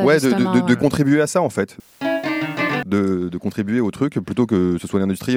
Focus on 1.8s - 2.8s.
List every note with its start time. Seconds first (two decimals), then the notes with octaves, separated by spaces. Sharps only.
2.01 C#4 E4
2.23 D4 D#4 F4
2.41 D#3
2.57 F3 D4 D#4
2.69 D3 G3 B3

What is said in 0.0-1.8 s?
ouais, de, de- justement, de- de ouais. contribuer à ça, en fait.